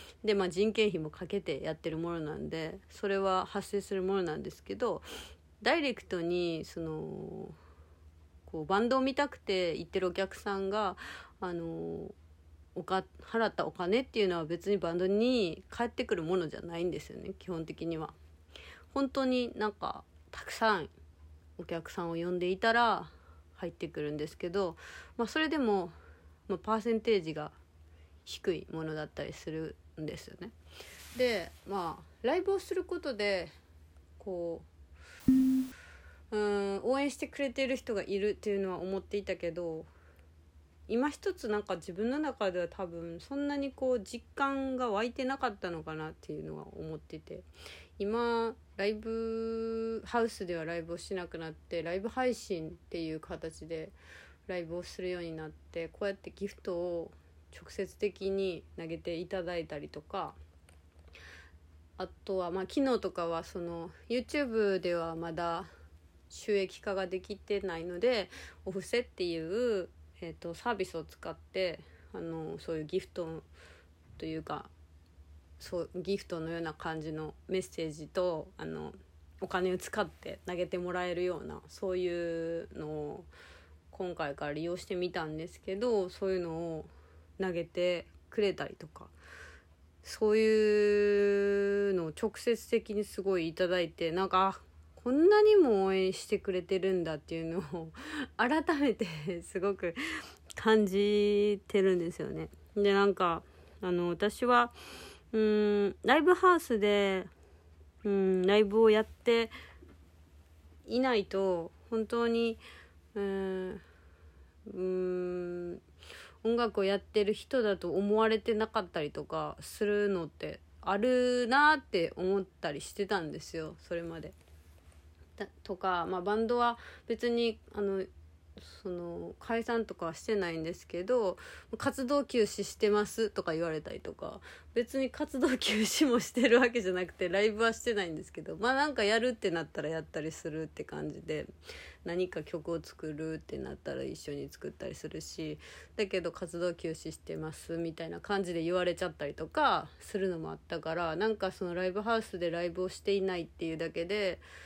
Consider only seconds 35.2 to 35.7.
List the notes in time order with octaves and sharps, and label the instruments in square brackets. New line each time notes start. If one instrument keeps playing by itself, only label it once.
[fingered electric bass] C4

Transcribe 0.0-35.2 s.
で、まあ、人件費もかけてやってるものなんでそれは発生するものなんですけどダイレクトにそのこうバンドを見たくて行ってるお客さんがあのおか払ったお金っていうのは別にバンドに返ってくるものじゃないんですよね基本的には。本当になんかたくさんお客さんを呼んでいたら入ってくるんですけど、まあ、それでも、まあ、パーセンテージが低いものだったりするんですよね。でまあライブをすることでこ